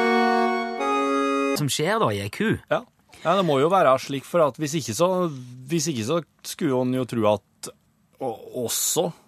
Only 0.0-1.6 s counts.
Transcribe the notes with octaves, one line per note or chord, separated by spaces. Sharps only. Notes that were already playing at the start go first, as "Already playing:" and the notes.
Already playing: A#3 F#4 C#6
C#4 G#4 D#6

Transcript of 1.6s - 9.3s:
som skjer da i ei ku. ja. ja, det må jo være slik, for at hvis ikke så, hvis ikke så skulle en jo tro at også